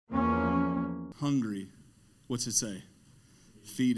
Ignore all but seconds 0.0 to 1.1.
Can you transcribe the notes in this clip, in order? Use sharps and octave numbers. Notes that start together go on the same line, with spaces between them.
E2 F3 A#3 C#4